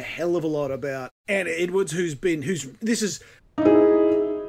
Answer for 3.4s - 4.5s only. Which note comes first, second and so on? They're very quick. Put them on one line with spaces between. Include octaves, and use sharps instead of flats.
D#4 E4 G#4